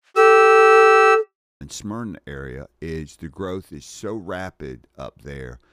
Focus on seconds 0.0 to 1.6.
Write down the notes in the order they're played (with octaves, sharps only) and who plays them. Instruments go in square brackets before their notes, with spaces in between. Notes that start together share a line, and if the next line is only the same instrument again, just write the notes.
[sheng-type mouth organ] G4 E6 [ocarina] A4